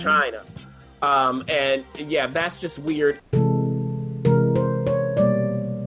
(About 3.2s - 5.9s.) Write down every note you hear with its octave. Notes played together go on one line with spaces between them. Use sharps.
C3 E3 G#3 A4
C3 E3 G#3 A#4
C5
C#5
B2 G3 A#3 D5